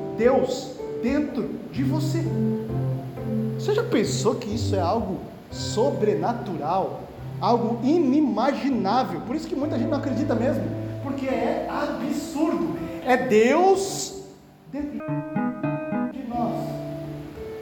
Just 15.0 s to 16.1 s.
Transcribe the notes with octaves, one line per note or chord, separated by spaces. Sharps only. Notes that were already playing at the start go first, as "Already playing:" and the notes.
Already playing: D#4
D3
G#3 B3
D3 D#4
G#3 B3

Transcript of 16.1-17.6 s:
de nós.